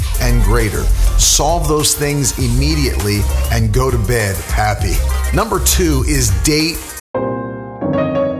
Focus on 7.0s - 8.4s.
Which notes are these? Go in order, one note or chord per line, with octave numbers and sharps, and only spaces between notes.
C2 A#2 G3 C5
G1 F2 D#3 C#5
C#5
D#5
C#5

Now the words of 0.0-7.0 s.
and greater. Solve those things immediately and go to bed happy. Number two is date